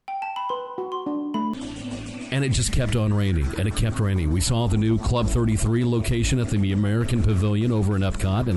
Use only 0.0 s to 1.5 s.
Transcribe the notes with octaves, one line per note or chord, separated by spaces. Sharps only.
G5
A5
B5
B4 C6
F#4
C6
D4
A3 B5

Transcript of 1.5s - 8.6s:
and it just kept on raining, and it kept raining. We saw the new Club 33 location at the American Pavilion over in Epcot in